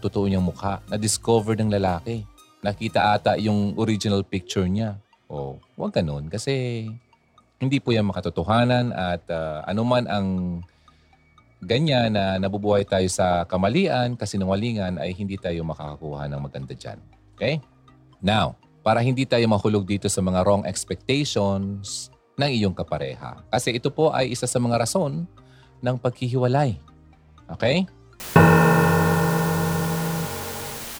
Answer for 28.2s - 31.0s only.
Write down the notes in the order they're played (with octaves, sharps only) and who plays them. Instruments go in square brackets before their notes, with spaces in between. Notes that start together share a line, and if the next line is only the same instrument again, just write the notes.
[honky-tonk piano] F#1 [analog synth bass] E3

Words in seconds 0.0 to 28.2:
totoo niyang mukha. Na-discover ng lalaki. Nakita ata yung original picture niya. O, wag ganun. Kasi hindi po yan makatotohanan at uh, anuman ang ganyan na nabubuhay tayo sa kamalian, kasinungalingan, ay hindi tayo makakakuha ng maganda dyan. Okay? Now, para hindi tayo mahulog dito sa mga wrong expectations ng iyong kapareha. Kasi ito po ay isa sa mga rason ng paghihiwalay. Okay?